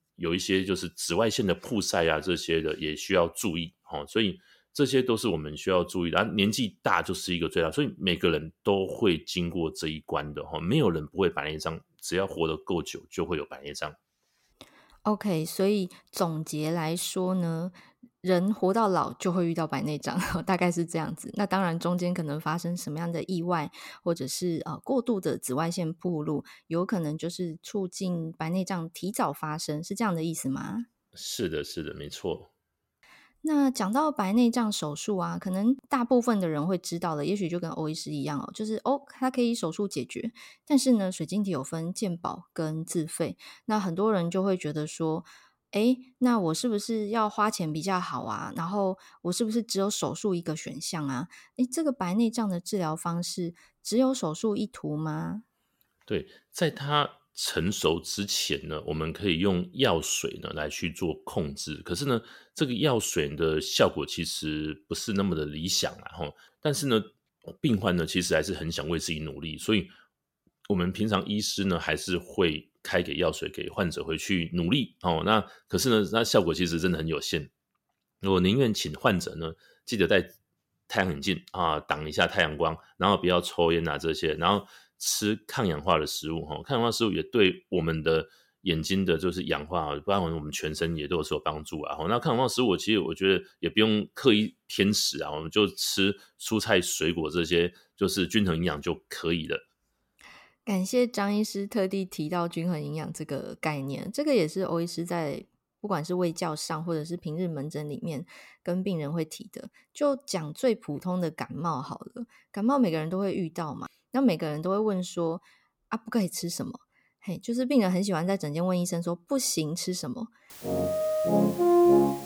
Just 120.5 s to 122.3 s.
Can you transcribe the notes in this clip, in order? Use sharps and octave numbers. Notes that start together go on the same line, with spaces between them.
F2 C#3 F#3 A#3 D#5
F2 C#3 G#3
F4
C#2 C#3 G#3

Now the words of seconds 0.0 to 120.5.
有一些就是紫外线的曝晒啊，这些的也需要注意哦，所以这些都是我们需要注意的。年纪大就是一个最大，所以每个人都会经过这一关的哈，没有人不会白内障，只要活得够久就会有白内障。OK，所以总结来说呢。人活到老就会遇到白内障， 大概是这样子。那当然中间可能发生什么样的意外，或者是呃过度的紫外线暴露，有可能就是促进白内障提早发生，是这样的意思吗？是的，是的，没错。那讲到白内障手术啊，可能大部分的人会知道的，也许就跟欧医师一样哦，就是哦，它可以手术解决。但是呢，水晶体有分健保跟自费，那很多人就会觉得说。诶，那我是不是要花钱比较好啊？然后我是不是只有手术一个选项啊？诶，这个白内障的治疗方式只有手术一途吗？对，在它成熟之前呢，我们可以用药水呢来去做控制。可是呢，这个药水的效果其实不是那么的理想啊。哈，但是呢，病患呢其实还是很想为自己努力，所以我们平常医师呢还是会。开给药水给患者回去努力哦，那可是呢，那效果其实真的很有限。我宁愿请患者呢，记得戴太阳眼镜啊，挡一下太阳光，然后不要抽烟啊这些，然后吃抗氧化的食物哈，抗氧化食物也对我们的眼睛的就是氧化，不然我们全身也都有所帮助啊。那抗氧化食物其实我觉得也不用刻意偏食啊，我们就吃蔬菜水果这些，就是均衡营养就可以了。感谢张医师特地提到均衡营养这个概念，这个也是欧医师在不管是卫教上或者是平日门诊里面跟病人会提的。就讲最普通的感冒好了，感冒每个人都会遇到嘛，那每个人都会问说啊，不可以吃什么？嘿，就是病人很喜欢在诊间问医生说不行吃什么，